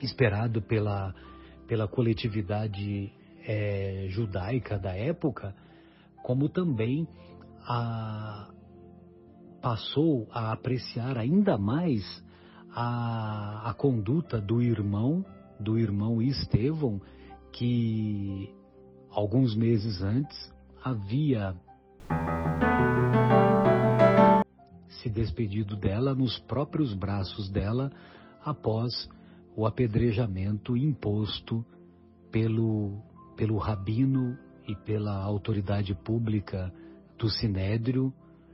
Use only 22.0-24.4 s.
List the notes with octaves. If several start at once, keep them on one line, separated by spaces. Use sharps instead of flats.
E2
E2
E2
A3 B3 B4
B2
B2
A3
G3 A3 G4
A3
B2 E4
A3
G3 E4
G3 A3 A4